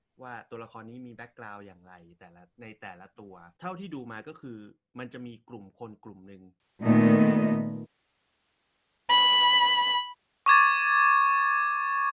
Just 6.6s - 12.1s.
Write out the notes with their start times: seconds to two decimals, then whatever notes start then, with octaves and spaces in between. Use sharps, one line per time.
6.82 A#2 D#3 A3 B3 D#5
9.09 B5
10.46 C#6 D6 G#6 A6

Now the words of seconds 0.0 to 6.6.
ว่าตัวละครนี้มีแบ็กกราวด์อย่างไรแต่ละในแต่ละตัว เท่าที่ดูมาก็คือมันจะมีกลุ่มคนกลุ่มหนึ่ง